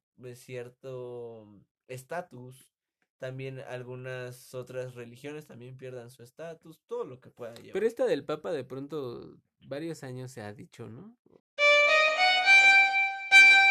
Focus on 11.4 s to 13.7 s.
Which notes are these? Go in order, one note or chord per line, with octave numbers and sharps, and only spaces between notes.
D5
D#5
F#5
G5
G5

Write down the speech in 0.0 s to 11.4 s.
eh, cierto estatus. También algunas otras religiones también pierdan su estatus. Todo lo que pueda llevar. Pero esta del Papa de pronto varios años se ha dicho, ¿no?